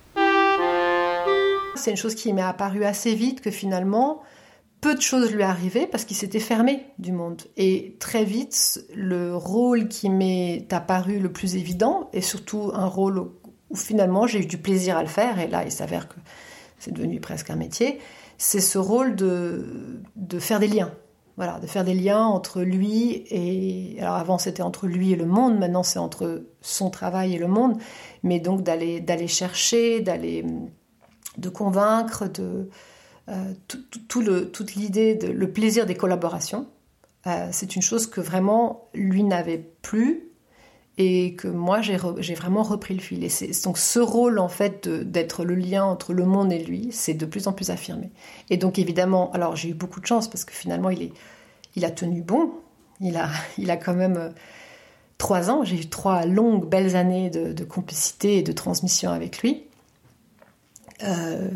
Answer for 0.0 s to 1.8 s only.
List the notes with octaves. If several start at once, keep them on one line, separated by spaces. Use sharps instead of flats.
E4 G4
F3 F4
G4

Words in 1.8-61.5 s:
c'est une chose qui m'est apparue assez vite que finalement, peu de choses lui arrivaient parce qu'il s'était fermé du monde. Et très vite, le rôle qui m'est apparu le plus évident, et surtout un rôle où finalement j'ai eu du plaisir à le faire, et là il s'avère que c'est devenu presque un métier, c'est ce rôle de, de faire des liens. Voilà, de faire des liens entre lui et... Alors avant c'était entre lui et le monde, maintenant c'est entre son travail et le monde, mais donc d'aller, chercher, d'aller... de convaincre, de euh, toute l'idée, le plaisir des collaborations, euh, c'est une chose que vraiment lui n'avait plus et que moi j'ai, vraiment repris le fil. Et c'est, donc ce rôle en fait d'être le lien entre le monde et lui, c'est de plus en plus affirmé. Et donc évidemment, alors j'ai eu beaucoup de chance parce que finalement il, a tenu bon. Il a, quand même euh, trois ans. J'ai eu trois longues, belles années de, complicité et de transmission avec lui. Euh,